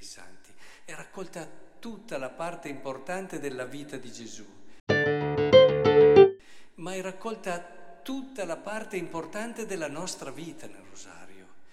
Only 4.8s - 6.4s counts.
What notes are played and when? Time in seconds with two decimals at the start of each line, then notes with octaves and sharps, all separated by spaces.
4.89 D3 D5
5.06 D3
5.21 D2
5.37 D3
5.53 D3 C5
5.68 D2
5.84 D3 A4
6.01 D2
6.16 G4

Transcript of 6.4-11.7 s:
ma è raccolta tutta la parte importante della nostra vita nel rosario.